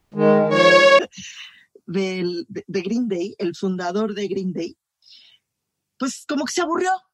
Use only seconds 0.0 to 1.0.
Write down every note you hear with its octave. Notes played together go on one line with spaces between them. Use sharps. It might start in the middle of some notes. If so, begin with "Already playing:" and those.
D#3 G#3
F3 C#5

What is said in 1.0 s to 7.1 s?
de, Green Day, el fundador de Green Day, pues como que se aburrió,